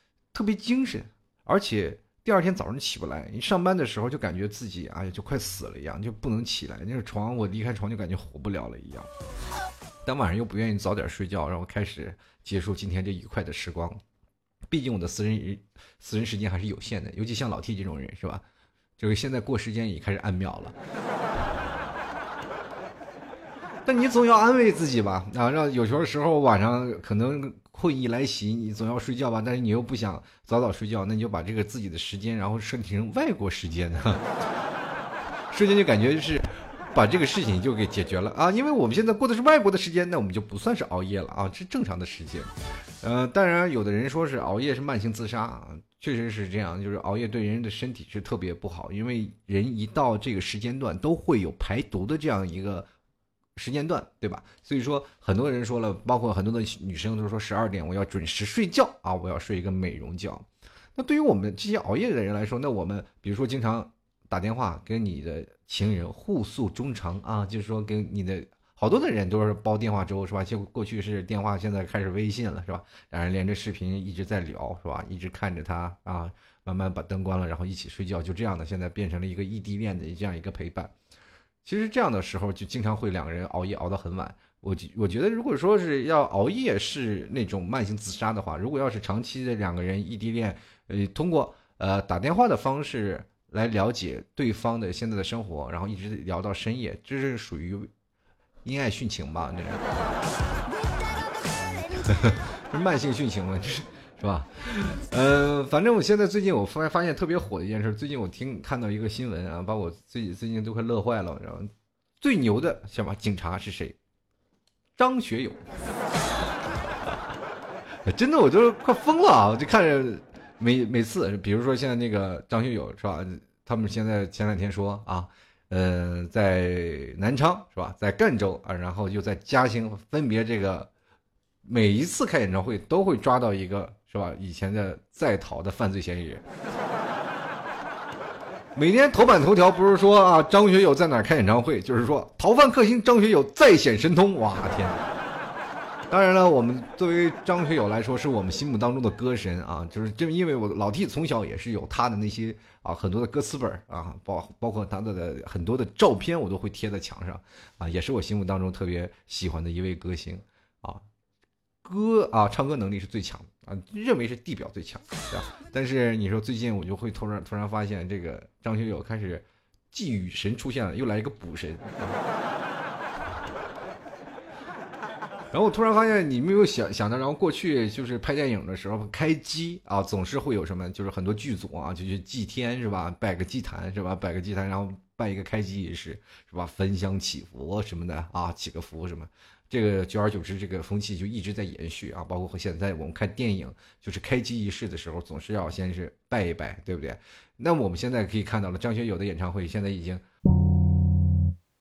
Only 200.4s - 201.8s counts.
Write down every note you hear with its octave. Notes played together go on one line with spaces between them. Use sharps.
F2 D3 F#3